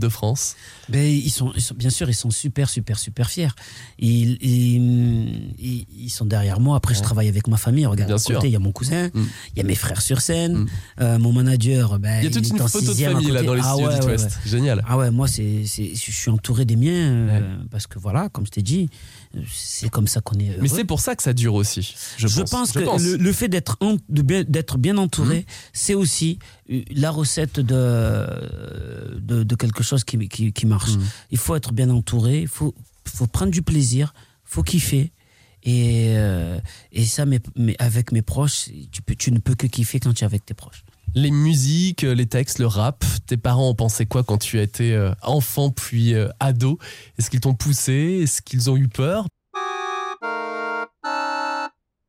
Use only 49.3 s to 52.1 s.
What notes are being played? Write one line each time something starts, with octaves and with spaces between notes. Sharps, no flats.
F#4 G4 G#5 D6 D#6
A3 D#4 A#4 F5 F6
C#4 D#4 A5 E6 F#6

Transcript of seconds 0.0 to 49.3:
de France Ben, ils, sont, ils sont- bien sûr, ils sont super, super, super fiers. Ils, ils, sont derrière moi. Après, je travaille avec ma famille. Regarde, Bien à côté, il y a mon cousin, Mm. il y a mes frères sur scène, Mm. euh, mon manager. Ben, Il y a toute une photo de famille là dans les Ah studios ouais. Génial. Ah ouais, moi, c'est, c'est, je suis entouré des miens euh, parce que voilà, comme je t'ai dit, c'est comme ça qu'on est. Heureux. Mais c'est pour ça que ça dure aussi. Je, Je pense, pense Je que pense. Le, le fait d'être d'être bien entouré, c'est aussi euh, la recette de, de, de quelque chose qui, qui, qui marche. Il faut être bien entouré, il faut, faut prendre du plaisir, il faut kiffer. Et, euh, et ça, mais, mais avec mes proches, tu, peux, tu ne peux que kiffer quand tu es avec tes proches. Les musiques, les textes, le rap, tes parents ont pensé quoi quand tu as été euh, enfant puis euh, ado? Est-ce qu'ils t'ont poussé? Est-ce qu'ils ont eu peur?